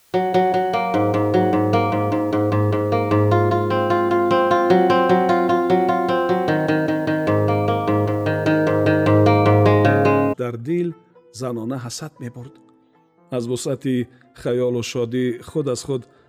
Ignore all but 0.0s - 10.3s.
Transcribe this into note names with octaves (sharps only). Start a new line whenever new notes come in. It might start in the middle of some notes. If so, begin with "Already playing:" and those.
F#3
F#3
F#3
A#3
G#2
G#2
F#3
G#2
A#3
G#2
G#2
G#2
G#2
G#2
A#3
G#2
F4
F4
C4
F4
F4
C4
F4
F#3
C4
F#3
F4
F4
F#3
F4
C4
F#3
D#3
D#3
D#3
D#3
G#2
A#3
A#3
G#2
G#2
D#3
D#3
G#2
D#3
G#2
A#3
G#2
G#3
C#3
G#3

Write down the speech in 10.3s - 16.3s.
дар дил занона ҳасад мебурд. Аз вусъати хаёлу шодӣ худ аз худ